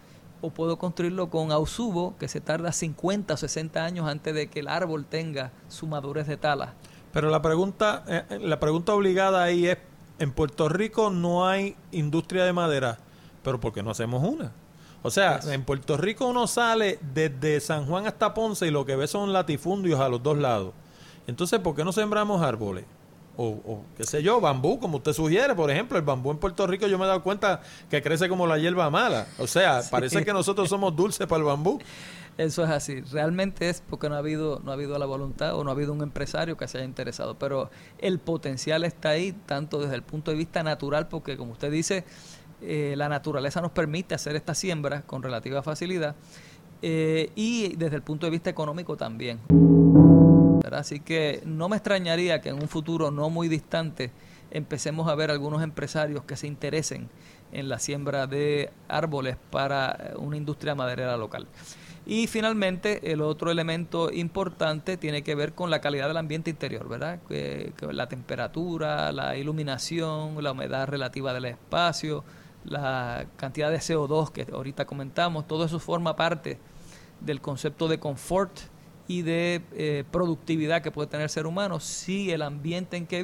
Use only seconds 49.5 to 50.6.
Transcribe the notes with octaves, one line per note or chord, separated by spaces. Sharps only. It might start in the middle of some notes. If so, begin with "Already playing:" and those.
Already playing: E1 E2 C#3
G#1 F#2 E3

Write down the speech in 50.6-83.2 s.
Así que no me extrañaría que en un futuro no muy distante empecemos a ver algunos empresarios que se interesen en la siembra de árboles para una industria maderera local. Y finalmente, el otro elemento importante tiene que ver con la calidad del ambiente interior, ¿verdad? Que, la temperatura, la iluminación, la humedad relativa del espacio, la cantidad de CO2 que ahorita comentamos, todo eso forma parte del concepto de confort y de eh, productividad que puede tener el ser humano si el ambiente en que